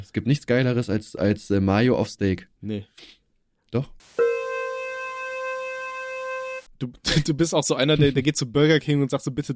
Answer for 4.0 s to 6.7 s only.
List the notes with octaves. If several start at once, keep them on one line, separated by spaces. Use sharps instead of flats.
A#4 C5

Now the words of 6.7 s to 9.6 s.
Du, du bist auch so einer, der, der geht zu Burger King und sagt so, bitte